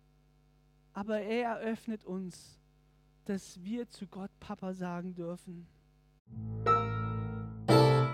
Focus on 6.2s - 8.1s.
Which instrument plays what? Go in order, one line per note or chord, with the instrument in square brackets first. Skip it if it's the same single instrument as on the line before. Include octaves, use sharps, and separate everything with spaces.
[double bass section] A1 A2
[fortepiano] A#4 E6
[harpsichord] C2 A4 A5 [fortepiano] E4 A#4 D5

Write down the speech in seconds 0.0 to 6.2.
Aber er eröffnet uns, dass wir zu Gott Papa sagen dürfen.